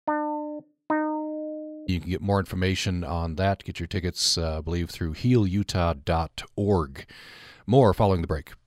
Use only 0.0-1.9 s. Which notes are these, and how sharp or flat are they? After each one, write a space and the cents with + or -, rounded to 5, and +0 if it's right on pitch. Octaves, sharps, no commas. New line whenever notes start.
D4 +35
D#4 -20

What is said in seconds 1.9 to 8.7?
You can get more information on that. Get your tickets, uh, I believe, through healutah.org. More following the break.